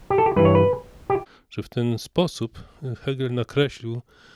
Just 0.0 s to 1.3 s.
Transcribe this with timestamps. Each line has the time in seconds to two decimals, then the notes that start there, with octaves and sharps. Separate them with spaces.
0.10 G4
0.18 A4
0.26 G4
0.36 G2 E3 B4
0.45 C#5
0.55 B4
1.10 G4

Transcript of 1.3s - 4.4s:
że w ten sposób Hegel nakreślił